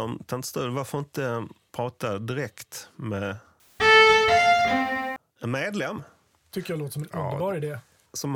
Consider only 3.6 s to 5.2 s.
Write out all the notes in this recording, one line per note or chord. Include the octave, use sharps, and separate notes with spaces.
A4
F5
C4